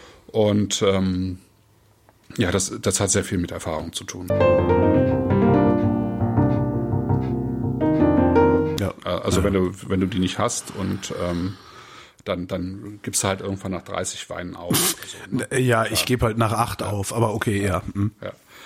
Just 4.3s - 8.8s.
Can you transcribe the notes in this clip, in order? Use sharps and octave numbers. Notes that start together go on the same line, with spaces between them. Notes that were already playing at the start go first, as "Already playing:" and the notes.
Already playing: G1 D5
F2 C5
F2 C5
A#4
G1
D#4
C3 C4
C2
C2 G3
A#3
C2
D4
A#2
A#1
A#2
A#1
C2 D4
C2
A#2
C2
C2
A#2
A#2
C2
D#3 D#4
F2 D4
F2 C4
D#3 A#4
D#3